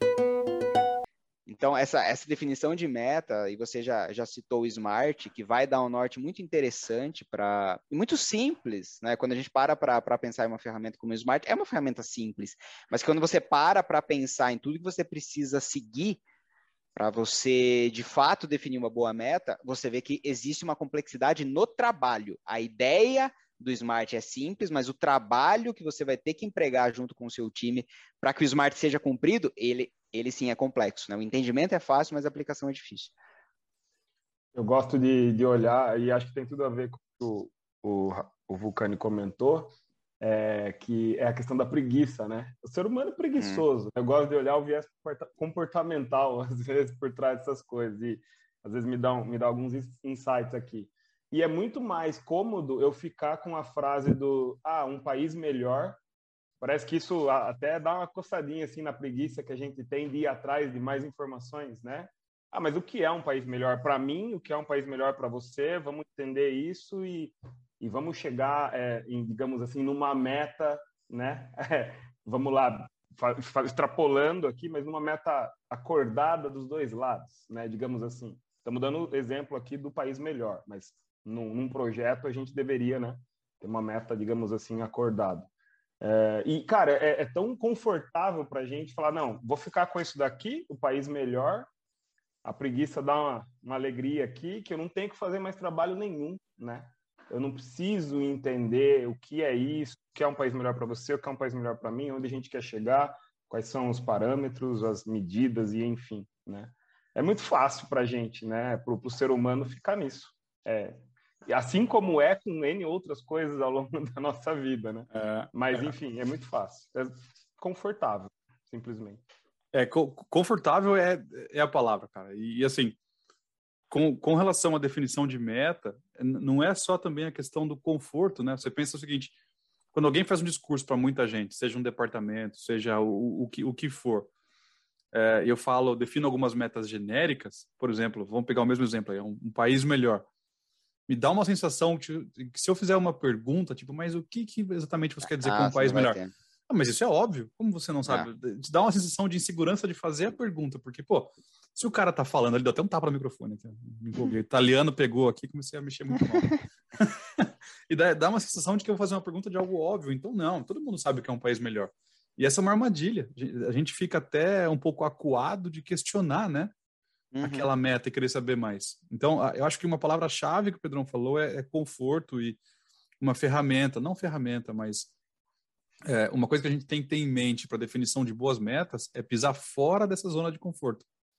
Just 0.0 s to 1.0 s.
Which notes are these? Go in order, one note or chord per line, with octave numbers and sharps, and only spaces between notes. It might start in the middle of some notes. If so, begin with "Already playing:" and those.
B4
B3
F4
B4
F#5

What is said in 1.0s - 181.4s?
Então, essa, essa definição de meta, e você já, já citou o Smart, que vai dar um norte muito interessante para. muito simples, né? Quando a gente para para pensar em uma ferramenta como o Smart, é uma ferramenta simples, mas quando você para para pensar em tudo que você precisa seguir para você de fato definir uma boa meta, você vê que existe uma complexidade no trabalho. A ideia do Smart é simples, mas o trabalho que você vai ter que empregar junto com o seu time para que o Smart seja cumprido, ele ele sim é complexo. Né? O entendimento é fácil, mas a aplicação é difícil. Eu gosto de, de olhar, e acho que tem tudo a ver com o, o, o Vulcani comentou, é, que é a questão da preguiça, né? O ser humano é preguiçoso. Hum. Eu gosto de olhar o viés comportamental, às vezes, por trás dessas coisas. E às vezes me dá, me dá alguns insights aqui. E é muito mais cômodo eu ficar com a frase do ah, um país melhor Parece que isso até dá uma coçadinha assim na preguiça que a gente tem de ir atrás de mais informações, né? Ah, mas o que é um país melhor para mim? O que é um país melhor para você? Vamos entender isso e, e vamos chegar, é, em, digamos assim, numa meta, né? É, vamos lá, extrapolando aqui, mas numa meta acordada dos dois lados, né? Digamos assim. Estamos dando exemplo aqui do país melhor, mas num, num projeto a gente deveria, né? Ter uma meta, digamos assim, acordada. É, e, cara, é, é tão confortável para a gente falar: não, vou ficar com isso daqui, o país melhor, a preguiça dá uma, uma alegria aqui, que eu não tenho que fazer mais trabalho nenhum, né? Eu não preciso entender o que é isso, o que é um país melhor para você, o que é um país melhor para mim, onde a gente quer chegar, quais são os parâmetros, as medidas e enfim, né? É muito fácil para a gente, né? Para o ser humano ficar nisso. É, Assim como é com N outras coisas ao longo da nossa vida, né? É, Mas, é. enfim, é muito fácil. É confortável, simplesmente. É, confortável é, é a palavra, cara. E, e, assim, com, com relação à definição de meta, não é só também a questão do conforto, né? Você pensa o seguinte, quando alguém faz um discurso para muita gente, seja um departamento, seja o, o, que, o que for, é, eu falo, defino algumas metas genéricas, por exemplo, vamos pegar o mesmo exemplo aí, um, um país melhor me dá uma sensação que, que, se eu fizer uma pergunta, tipo, mas o que, que exatamente você quer dizer ah, com um país melhor? Ah, mas isso é óbvio. Como você não sabe? Ah. Te dá uma sensação de insegurança de fazer a pergunta, porque, pô, se o cara tá falando, ele deu até um tapa no microfone aqui, me. O italiano pegou aqui, comecei a mexer muito mal. e dá, dá uma sensação de que eu vou fazer uma pergunta de algo óbvio. Então, não, todo mundo sabe que é um país melhor. E essa é uma armadilha. A gente fica até um pouco acuado de questionar, né? Uhum. aquela meta e querer saber mais. Então, eu acho que uma palavra-chave que o Pedrão falou é, é, conforto e uma ferramenta, não ferramenta, mas é, uma coisa que a gente tem que ter em mente para definição de boas metas é pisar fora dessa zona de conforto.